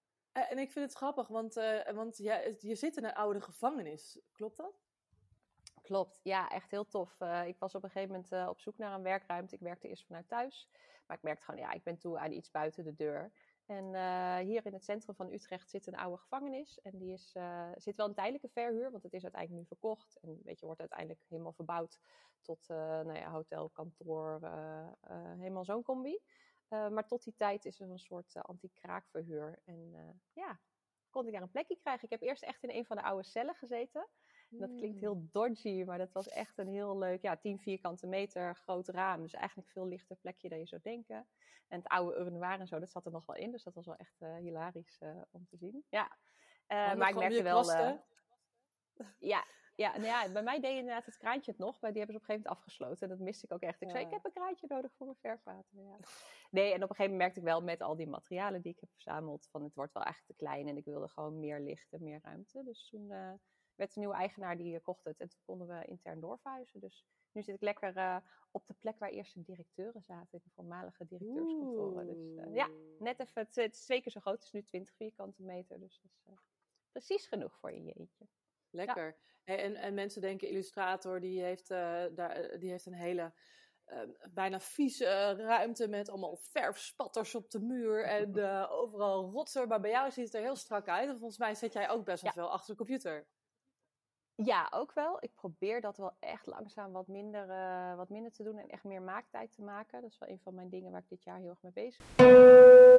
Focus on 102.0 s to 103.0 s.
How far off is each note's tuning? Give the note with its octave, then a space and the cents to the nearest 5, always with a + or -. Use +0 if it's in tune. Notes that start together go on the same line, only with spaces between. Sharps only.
B3 +30